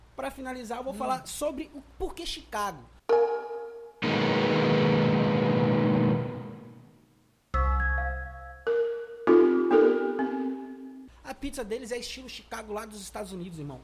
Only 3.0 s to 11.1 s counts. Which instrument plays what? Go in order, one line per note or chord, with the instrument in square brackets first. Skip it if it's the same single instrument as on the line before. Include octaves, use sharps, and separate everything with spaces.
[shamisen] A#4 G#5
[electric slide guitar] B2 D#3 G#3 A#3 B3 D#4
[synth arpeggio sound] C2 [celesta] E6
[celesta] G#6
F5
[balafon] A#4
C4 D#4 F4 G4 A4
B3 D#4 G4 A4 A#4
C4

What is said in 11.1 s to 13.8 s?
A pizza deles é estilo Chicago lá dos Estados Unidos, irmão.